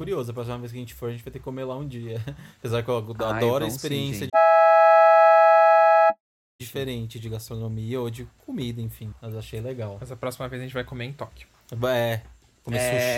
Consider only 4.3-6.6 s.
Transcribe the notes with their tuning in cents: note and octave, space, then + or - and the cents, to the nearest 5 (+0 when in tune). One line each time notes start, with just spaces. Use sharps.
E5 -10 G#5 +0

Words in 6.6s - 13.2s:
diferente de gastronomia ou de comida, enfim. Mas achei legal. Mas a próxima vez a gente vai comer em Tóquio. É, comer É.